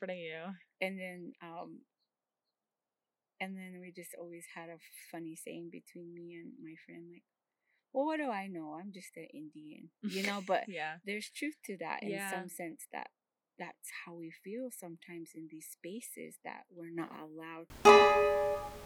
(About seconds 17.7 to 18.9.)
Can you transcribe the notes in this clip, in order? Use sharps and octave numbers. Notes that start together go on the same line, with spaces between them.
G#4 D5 B5